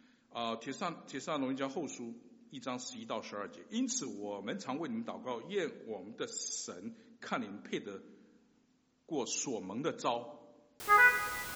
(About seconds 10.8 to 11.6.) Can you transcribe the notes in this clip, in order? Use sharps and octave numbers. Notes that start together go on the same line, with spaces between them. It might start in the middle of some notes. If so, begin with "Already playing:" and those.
G#4
B4